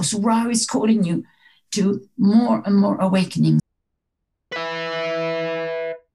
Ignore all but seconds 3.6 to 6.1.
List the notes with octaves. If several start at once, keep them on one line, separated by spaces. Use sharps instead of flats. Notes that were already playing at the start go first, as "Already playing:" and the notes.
B4 E5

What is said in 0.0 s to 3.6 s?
Also, Ra is calling you to more and more awakening.